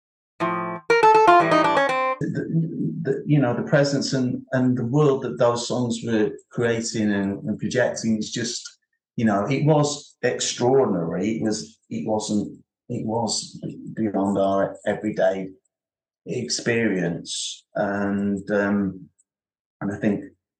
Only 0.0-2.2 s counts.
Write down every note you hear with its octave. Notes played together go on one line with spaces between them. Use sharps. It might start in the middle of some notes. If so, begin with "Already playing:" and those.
A2 F3
A#4
A4
A4
F4
A2 E3 G3
D#4
D4
C#4
C4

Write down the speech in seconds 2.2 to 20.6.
the, the, you know the presence and and the world that those songs were creating and, and projecting is just you know, it was extraordinary. It was it wasn't it was beyond our everyday experience, and um, and I think